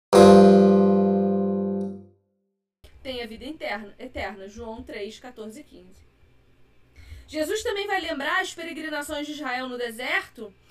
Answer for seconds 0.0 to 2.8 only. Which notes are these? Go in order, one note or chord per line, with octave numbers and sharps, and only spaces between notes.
G2 F3